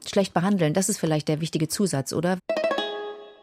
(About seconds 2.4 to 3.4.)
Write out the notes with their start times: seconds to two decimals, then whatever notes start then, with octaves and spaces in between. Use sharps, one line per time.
2.49 E5
2.57 D#5
2.64 E5
2.71 C#5
2.78 G#4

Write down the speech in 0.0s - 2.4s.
schlecht behandeln, das ist vielleicht der wichtige Zusatz, oder?